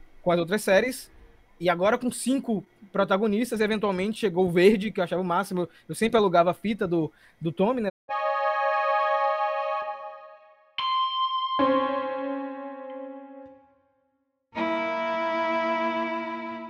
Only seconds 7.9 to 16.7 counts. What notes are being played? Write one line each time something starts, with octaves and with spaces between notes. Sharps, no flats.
C#5 D#5 G#5
C6
C4 C#4
A#3 E4